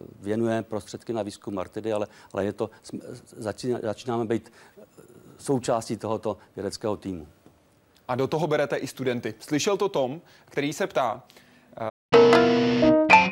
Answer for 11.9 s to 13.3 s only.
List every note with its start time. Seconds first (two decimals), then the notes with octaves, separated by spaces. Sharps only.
12.14 C3 A3 B3 C#4 D#4 A#4
12.33 E4 F4
12.82 D#4
13.10 F#3 C5 E5 A5 D7 D#7